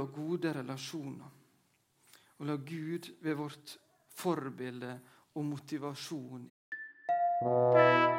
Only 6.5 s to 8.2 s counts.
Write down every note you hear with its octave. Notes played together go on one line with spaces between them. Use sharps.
A6
F5
B2
E4 D#5 A6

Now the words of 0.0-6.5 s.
og gode relasjoner. Og la Gud være vårt forbilde og motivasjon